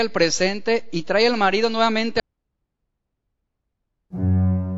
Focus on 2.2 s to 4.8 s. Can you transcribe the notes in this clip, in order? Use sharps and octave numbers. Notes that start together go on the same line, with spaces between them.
F#2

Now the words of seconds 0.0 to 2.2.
al presente y trae al marido nuevamente